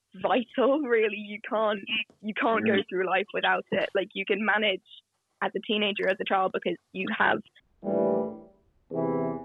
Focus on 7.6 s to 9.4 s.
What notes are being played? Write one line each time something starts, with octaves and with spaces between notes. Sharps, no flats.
A#1 A2 E3 G3
E2 C3 E3